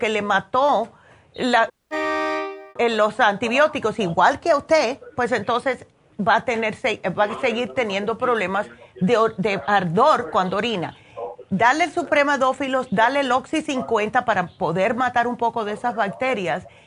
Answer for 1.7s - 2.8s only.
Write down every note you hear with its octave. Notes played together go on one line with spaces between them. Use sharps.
D#4 G4